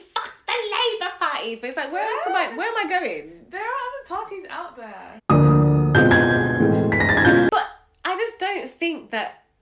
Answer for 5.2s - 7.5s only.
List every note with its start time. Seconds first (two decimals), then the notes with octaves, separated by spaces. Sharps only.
5.29 D2 D3 F3 A#3 D4 D#6
5.95 B2 G#3 C4 F4 G6
6.11 G#6
6.60 A2 E3 G#3 C4
6.92 B6
7.00 A#6
7.09 A6
7.17 G#6
7.25 B2 G#3 C#4 F4 G6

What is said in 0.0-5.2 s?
Fuck the Labour Party. But it's like, where else am I? Where am I going? There are other parties out there.